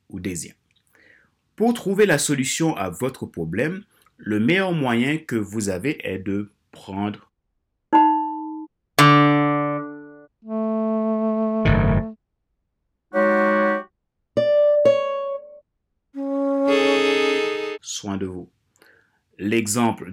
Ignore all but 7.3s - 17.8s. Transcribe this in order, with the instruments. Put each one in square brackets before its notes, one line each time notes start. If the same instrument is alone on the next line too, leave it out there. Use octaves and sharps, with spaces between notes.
[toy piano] D#4 B5
[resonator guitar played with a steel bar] D3
[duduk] A3
[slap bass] F#1 G#2 D#3
[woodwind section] F#3 G#3 D#4 F#4 G4 C#5
[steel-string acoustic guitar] D5
C#5
[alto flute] C#4
[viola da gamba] D#4 G#4 A4